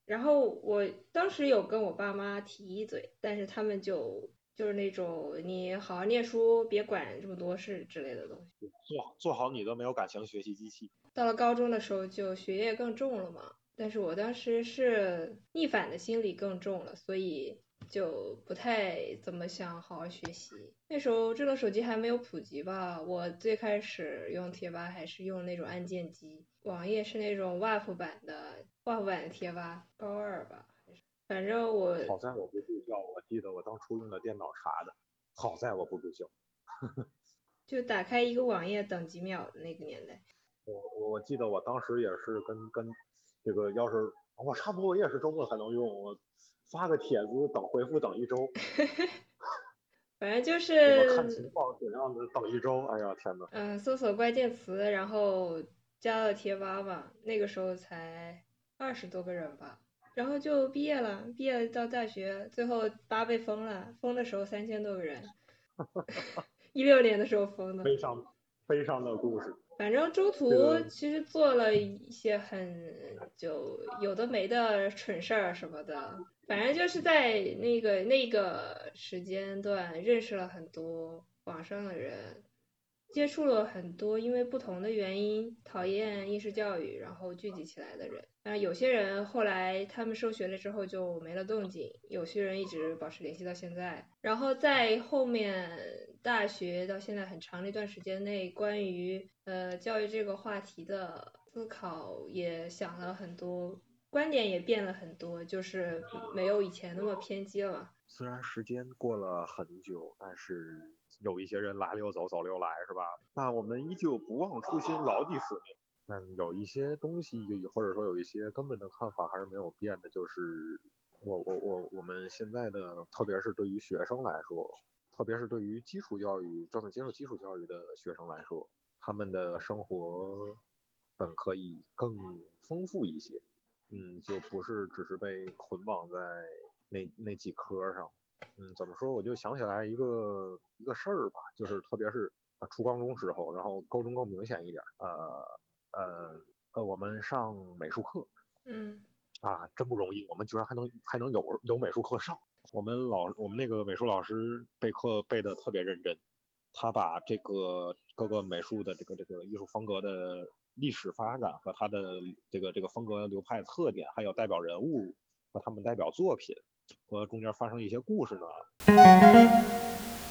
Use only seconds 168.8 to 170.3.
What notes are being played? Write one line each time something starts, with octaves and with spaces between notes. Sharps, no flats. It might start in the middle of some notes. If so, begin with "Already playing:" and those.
G#3
F#5
F#3
G#3 F5
A#3 F5